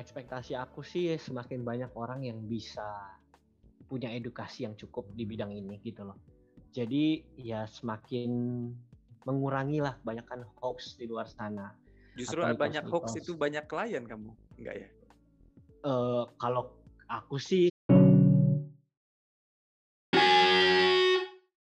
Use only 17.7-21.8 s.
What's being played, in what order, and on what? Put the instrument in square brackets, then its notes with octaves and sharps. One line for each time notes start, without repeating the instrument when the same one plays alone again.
[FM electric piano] B2 D3 F#3 C#4
[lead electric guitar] F#4 G#5